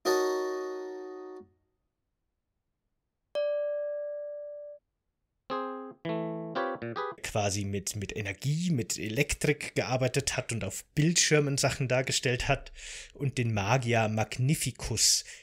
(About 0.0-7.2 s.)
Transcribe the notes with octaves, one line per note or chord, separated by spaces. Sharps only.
D#4 F#4 A#4 C#5 D#5 A5
D5
C4 G#4 C5
E3 A3
C4 F4 G4 B4 C#5
A#2
G4 G#4 B4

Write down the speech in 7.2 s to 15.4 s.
quasi mit, mit Energie, mit Elektrik gearbeitet hat und auf Bildschirmen Sachen dargestellt hat. Und den Magier Magnificus,